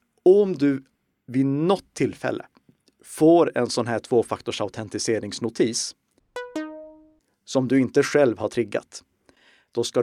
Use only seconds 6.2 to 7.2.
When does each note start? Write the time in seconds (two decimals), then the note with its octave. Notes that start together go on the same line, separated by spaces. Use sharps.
6.36 B4
6.56 D#4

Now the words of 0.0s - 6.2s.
om du vid något tillfälle får en sån här tvåfaktorsautentiseringsnotis